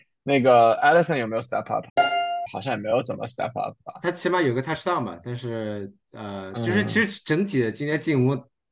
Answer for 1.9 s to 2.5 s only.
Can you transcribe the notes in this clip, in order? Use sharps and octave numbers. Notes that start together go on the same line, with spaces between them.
F5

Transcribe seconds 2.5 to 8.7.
好像也没有怎么 step up 吧。他起码有个 touchdown 嘛，但是呃，就是其实整体的今天进攻